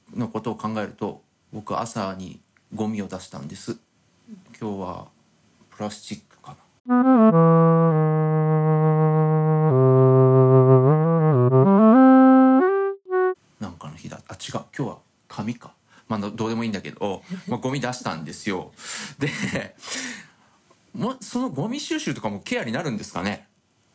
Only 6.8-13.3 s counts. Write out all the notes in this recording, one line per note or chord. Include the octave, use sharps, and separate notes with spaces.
B3
C4
A3
E3
D#3
C3
D#3
E3
D#3
B2
C3
G3
A3
C4
F#4
G4
F#4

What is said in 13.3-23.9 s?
な。なんかの日だ。あ違う。今日は紙か。まあどうでもいいんだけど、まあ、ゴミ出したんですよ。でもそのゴミ収集とかもケアになるんですかね？